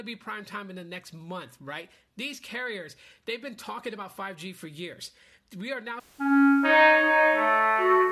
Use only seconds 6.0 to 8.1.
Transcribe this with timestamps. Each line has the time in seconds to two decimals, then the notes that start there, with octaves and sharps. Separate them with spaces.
6.20 C#4
6.64 D#4 C#5
7.03 D#4
7.35 A3
7.79 F#4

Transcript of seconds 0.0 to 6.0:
to be prime time in the next month, right? These carriers, they've been talking about 5G for years. We are now